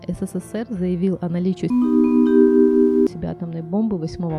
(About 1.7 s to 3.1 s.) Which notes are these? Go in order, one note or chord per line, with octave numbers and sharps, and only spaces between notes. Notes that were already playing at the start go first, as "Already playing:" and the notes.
Already playing: B3
D#4 G4
B3
D#4 G4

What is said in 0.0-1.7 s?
СССР заявил о наличии у